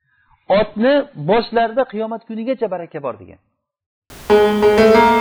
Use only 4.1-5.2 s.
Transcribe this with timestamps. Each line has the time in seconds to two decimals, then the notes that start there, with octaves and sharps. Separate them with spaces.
4.30 G#3
4.62 G#3
4.78 A3
4.94 A#3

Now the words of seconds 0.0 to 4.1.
otni boshlarida qiyomat kunigacha baraka bor degan.